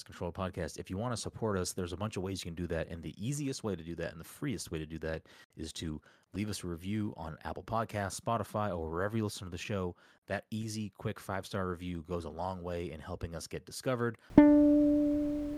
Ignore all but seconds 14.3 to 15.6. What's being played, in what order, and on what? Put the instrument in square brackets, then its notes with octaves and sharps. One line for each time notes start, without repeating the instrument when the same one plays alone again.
[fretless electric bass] D4